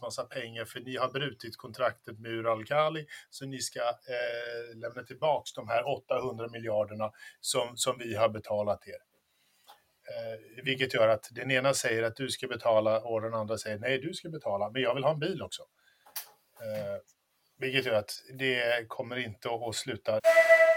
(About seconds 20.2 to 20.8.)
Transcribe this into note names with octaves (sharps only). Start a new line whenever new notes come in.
E5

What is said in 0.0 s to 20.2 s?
massa pengar för ni har brutit kontraktet med Ural Kali, så ni ska eh, lämna tillbaks de här 800 miljarderna som, som vi har betalat er. Eh, vilket gör att den ena säger att du ska betala och den andra säger nej, du ska betala, men jag vill ha en bil också. Eh, vilket gör att det kommer inte att sluta